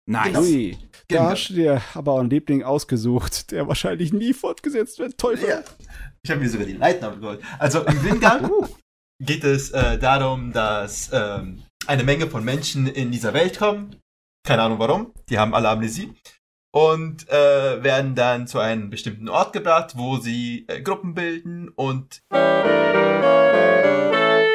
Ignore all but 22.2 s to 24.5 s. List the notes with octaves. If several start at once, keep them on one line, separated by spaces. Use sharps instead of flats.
E3 G3 C#4 G4
G2 E3 A3 D4 A#4
G2 E3 G3
E3 A#3 C#4 C#5
G2 F3 A3
C#3 G3 D4
E3 A3 C#4 A4